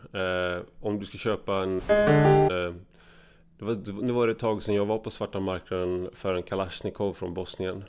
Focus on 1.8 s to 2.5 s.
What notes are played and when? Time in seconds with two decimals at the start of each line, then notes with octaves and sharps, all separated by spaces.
1.89 G#3
2.07 D3
2.25 G4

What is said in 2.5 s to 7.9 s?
Eh, det var, nu var det ett tag sedan jag var på svarta marknaden för en Kalashnikov från Bosnien.